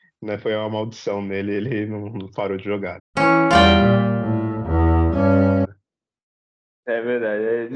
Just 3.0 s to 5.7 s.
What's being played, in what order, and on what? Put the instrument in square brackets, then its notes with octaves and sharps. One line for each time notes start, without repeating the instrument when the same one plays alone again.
[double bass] E3 [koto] C#4
[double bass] E2 G3 [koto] F4 D5 G5
[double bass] A#2
A2
E2
G2 C#4